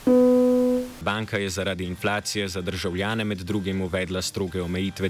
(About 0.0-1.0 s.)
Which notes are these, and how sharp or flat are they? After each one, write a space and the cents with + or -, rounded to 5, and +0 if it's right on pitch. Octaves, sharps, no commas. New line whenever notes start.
B3 +20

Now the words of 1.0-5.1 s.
banka je zaradi inflacije za državljane med drugim uvedla stroge omejitve